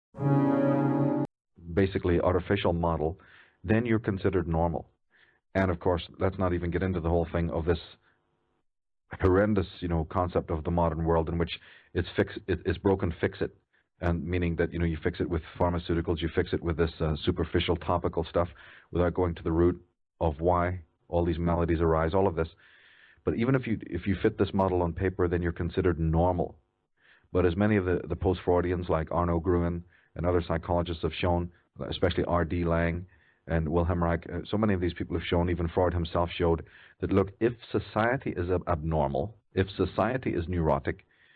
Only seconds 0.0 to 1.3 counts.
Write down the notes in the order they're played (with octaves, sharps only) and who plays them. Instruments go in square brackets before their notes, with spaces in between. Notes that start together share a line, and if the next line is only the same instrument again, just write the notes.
[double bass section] C#3 [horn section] E3 G3 B3 D4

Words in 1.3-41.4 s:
basically artificial model, then you're considered normal. And of course, let's not even get into the whole thing of this horrendous, you know, concept of the modern world in which it's fix it, it's broken, fix it, and meaning that you know you fix it with pharmaceuticals, you fix it with this uh, superficial topical stuff without going to the root of why all these maladies arise, all of this. But even if you if you fit this model on paper, then you're considered normal. But as many of the, the post-Freudians like Arno Gruen and other psychologists have shown, especially R.D. Laing and Wilhelm Reich, uh, so many of these people have shown, even Freud himself showed, that look, if society is abnormal, if society is neurotic,